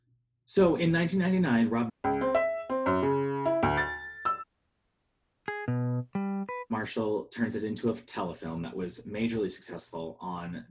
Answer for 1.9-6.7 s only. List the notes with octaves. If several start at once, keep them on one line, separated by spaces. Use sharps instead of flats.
C#2
C4
E5
C4
F#2
C#3
E4
D2
A6
E6
G#4
B2
G3
B4